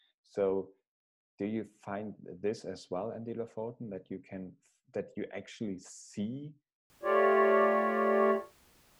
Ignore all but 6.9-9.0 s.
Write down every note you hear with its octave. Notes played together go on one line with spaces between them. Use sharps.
A3 F4 G4 C#5 D5